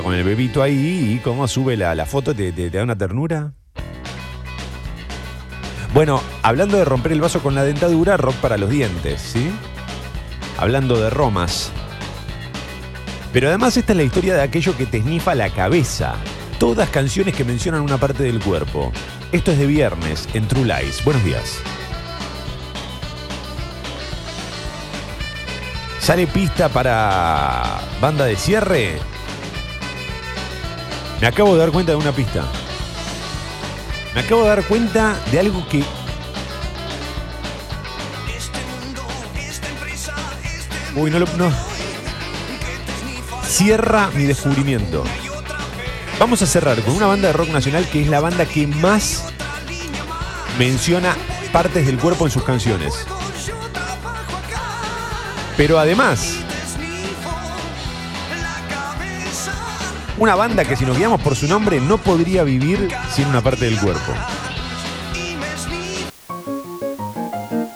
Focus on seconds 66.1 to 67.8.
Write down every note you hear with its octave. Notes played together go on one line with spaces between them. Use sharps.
F3 C#6
C#4 G#4 C#5
F3
C#4 G#4 C#5
G#2 A#5
F3 A#3 D#4 G#5
G#2 F5
F3 A#3 D#4